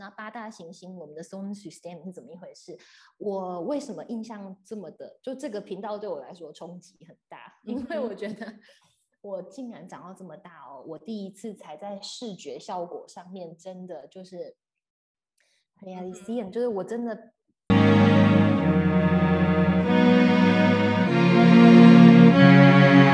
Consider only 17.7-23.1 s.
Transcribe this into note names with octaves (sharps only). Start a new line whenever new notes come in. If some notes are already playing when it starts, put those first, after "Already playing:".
Already playing: G#2 D#3 F#3 A#3 C#4
F2 D#3 F#3
G#2 F#3 B3 D#4
C#3 F3 A#3 F4
C#3 F#3 C#4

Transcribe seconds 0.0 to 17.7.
那八大行星，我们的 Solar System 是怎么一回事？我为什么印象这么的？就这个频道对我来说冲击很大，因为我觉得我竟然长到这么大哦，我第一次才在视觉效果上面真的就是 哎呀，你 see，就是我真的